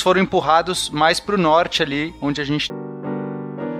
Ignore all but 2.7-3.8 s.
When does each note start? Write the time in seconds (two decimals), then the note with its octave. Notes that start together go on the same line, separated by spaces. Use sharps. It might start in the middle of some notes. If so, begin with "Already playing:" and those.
Already playing: D3 G3 B3 F#4 A#4
3.03 D3 G3 B3 F#4 A#4
3.57 E3 B3 D4 A#4 C#5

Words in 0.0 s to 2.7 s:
foram empurrados mais pro norte ali, onde a gente